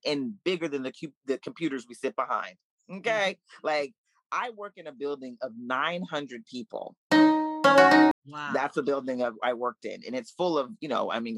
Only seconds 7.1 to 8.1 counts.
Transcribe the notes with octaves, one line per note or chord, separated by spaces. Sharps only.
D#4
C#4
F#4
D#4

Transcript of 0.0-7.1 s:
and bigger than the cub- the computers we sit behind. Mm-hmm. Okay? Like I work in a building of 900 people.